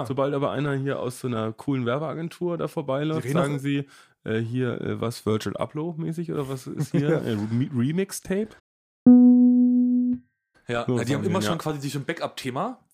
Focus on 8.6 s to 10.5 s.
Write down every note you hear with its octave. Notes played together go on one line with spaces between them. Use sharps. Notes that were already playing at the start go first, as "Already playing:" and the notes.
B3